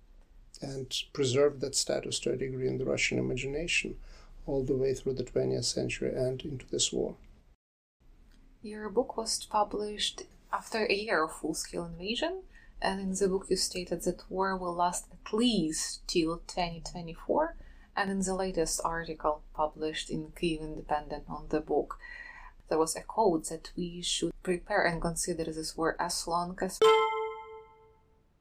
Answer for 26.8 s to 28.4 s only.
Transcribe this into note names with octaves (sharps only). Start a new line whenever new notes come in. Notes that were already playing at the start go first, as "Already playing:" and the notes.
A4 C6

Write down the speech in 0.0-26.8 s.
and preserved that status to a degree in the Russian imagination all the way through the 20th century and into this war. Your book was published after a year of full scale invasion, and in the book you stated that war will last at least till 2024. And in the latest article published in Kyiv Independent on the book, there was a quote that we should prepare and consider this war as long as